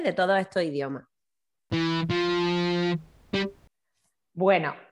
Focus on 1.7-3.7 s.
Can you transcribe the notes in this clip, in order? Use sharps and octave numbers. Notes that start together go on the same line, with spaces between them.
E3
F3
G3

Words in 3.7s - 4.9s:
Bueno,